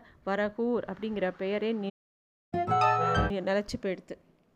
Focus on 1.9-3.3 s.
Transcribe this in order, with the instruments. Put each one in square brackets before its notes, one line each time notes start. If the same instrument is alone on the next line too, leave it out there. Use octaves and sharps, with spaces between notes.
[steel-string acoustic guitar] F4 [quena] F5
[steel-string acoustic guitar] A#2 G#4 F#5 [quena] E6
[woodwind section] D#5 A5 [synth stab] D#6
[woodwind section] G2 C#3 E3
[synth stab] B1 G#2 G6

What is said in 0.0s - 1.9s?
வரகூர் அப்படிங்கிற பெயரே